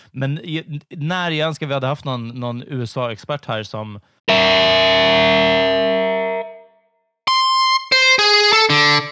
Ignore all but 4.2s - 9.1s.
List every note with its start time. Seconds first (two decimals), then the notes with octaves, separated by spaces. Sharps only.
4.29 A#4 E5
7.28 C6
7.92 C5
8.19 G#4
8.53 A4
8.70 D3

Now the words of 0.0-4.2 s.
Men när jag önskar vi hade haft någon, någon USA-expert här som